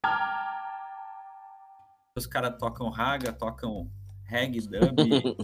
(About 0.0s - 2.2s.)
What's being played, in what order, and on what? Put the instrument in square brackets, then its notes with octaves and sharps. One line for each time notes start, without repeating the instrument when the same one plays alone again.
[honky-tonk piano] G5 A5 A#5 D6 F6 G#6